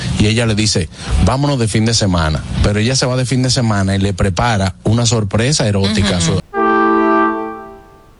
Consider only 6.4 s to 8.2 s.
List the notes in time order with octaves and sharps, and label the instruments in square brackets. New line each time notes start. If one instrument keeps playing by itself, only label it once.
[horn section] A3 E4 G4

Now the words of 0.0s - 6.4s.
Y ella le dice, vámonos de fin de semana. Pero ella se va de fin de semana y le prepara una sorpresa erótica a, su,